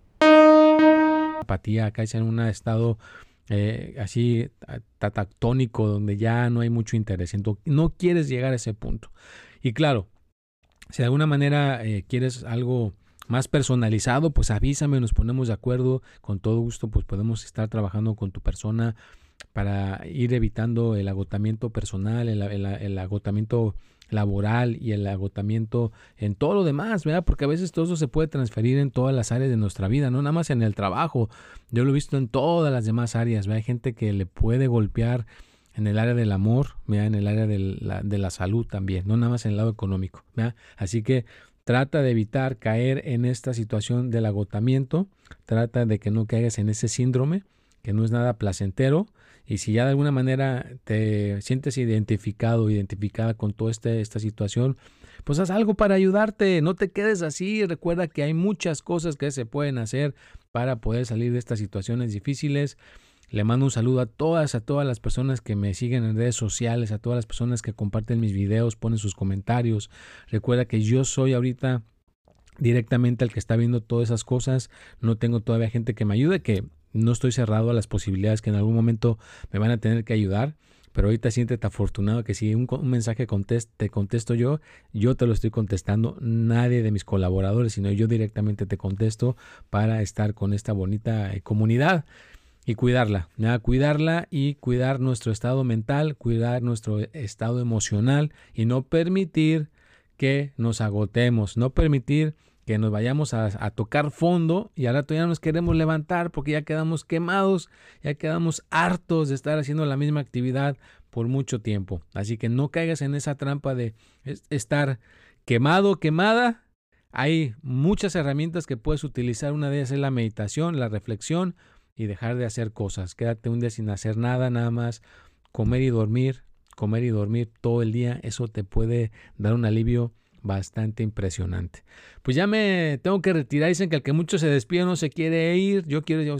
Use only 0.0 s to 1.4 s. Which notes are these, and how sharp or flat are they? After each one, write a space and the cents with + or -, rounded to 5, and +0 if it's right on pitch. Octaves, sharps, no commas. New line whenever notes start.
D#4 -10
D#4 +5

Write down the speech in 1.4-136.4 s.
apatía, caes en un estado eh, así tatactónico donde ya no hay mucho interés. Entonces, no quieres llegar a ese punto. Y claro, si de alguna manera eh, quieres algo más personalizado, pues avísame, nos ponemos de acuerdo, con todo gusto, pues podemos estar trabajando con tu persona para ir evitando el agotamiento personal, el, agotamiento laboral y el agotamiento en todo lo demás, ¿verdad? Porque a veces todo eso se puede transferir en todas las áreas de nuestra vida, no nada más en el trabajo. Yo lo he visto en todas las demás áreas, ¿verdad? Hay gente que le puede golpear en el área del amor, ¿verdad? En el área de la, de la salud también, no nada más en el lado económico, ¿verdad? Así que Trata de evitar caer en esta situación del agotamiento. Trata de que no caigas en ese síndrome, que no es nada placentero. Y si ya de alguna manera te sientes identificado, identificada con toda este, esta situación, pues haz algo para ayudarte. No te quedes así. Recuerda que hay muchas cosas que se pueden hacer para poder salir de estas situaciones difíciles. Le mando un saludo a todas, a todas las personas que me siguen en redes sociales, a todas las personas que comparten mis videos, ponen sus comentarios. Recuerda que yo soy ahorita directamente el que está viendo todas esas cosas. No tengo todavía gente que me ayude, que no estoy cerrado a las posibilidades que en algún momento me van a tener que ayudar. Pero ahorita siéntete afortunado que si un, mensaje te contesto yo, yo te lo estoy contestando. Nadie de mis colaboradores, sino yo directamente te contesto para estar con esta bonita eh, comunidad y cuidarla, cuidarla y cuidar nuestro estado mental, cuidar nuestro estado emocional y no permitir que nos agotemos, no permitir que nos vayamos a, tocar fondo y ahora todavía nos queremos levantar porque ya quedamos quemados, ya quedamos hartos de estar haciendo la misma actividad por mucho tiempo. Así que no caigas en esa trampa de estar quemado, quemada. Hay muchas herramientas que puedes utilizar. Una de ellas es la meditación, la reflexión, y dejar de hacer cosas. Quédate un día sin hacer nada, nada más comer y dormir, comer y dormir todo el día. Eso te puede dar un alivio bastante impresionante. Pues ya me tengo que retirar. Dicen que el que mucho se despide no se quiere ir. Yo quiero